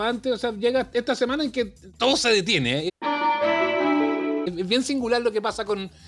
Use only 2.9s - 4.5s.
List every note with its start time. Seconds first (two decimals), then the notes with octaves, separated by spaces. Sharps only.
3.02 D4 E4 D5
3.21 E4
3.41 E4 D5 E5
3.61 F#4
3.80 D4 E4 E5
4.00 A4
4.20 A4